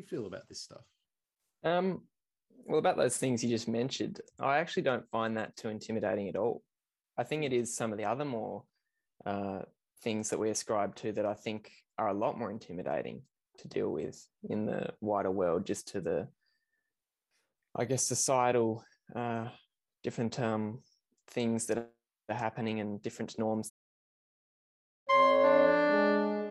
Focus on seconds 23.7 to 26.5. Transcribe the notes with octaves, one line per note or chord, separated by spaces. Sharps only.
F2 C#5 C6
D4
G#3